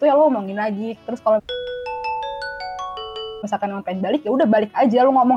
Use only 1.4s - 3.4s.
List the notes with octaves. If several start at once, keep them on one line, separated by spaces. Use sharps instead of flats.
B4
B4
A5
A5
C#5
F#6
F#5
C#6
A4
A4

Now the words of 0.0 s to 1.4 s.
itu ya lo ngomongin lagi. Terus kalau